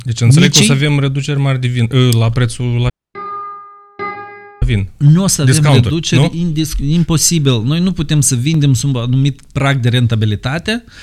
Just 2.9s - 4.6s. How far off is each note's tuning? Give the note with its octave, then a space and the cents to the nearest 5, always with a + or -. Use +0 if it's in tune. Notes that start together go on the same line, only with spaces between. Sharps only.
G#4 -35
G#4 -30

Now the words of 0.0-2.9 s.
Deci înțeleg că o Micii- să avem reduceri mari de vin, uh, la prețul la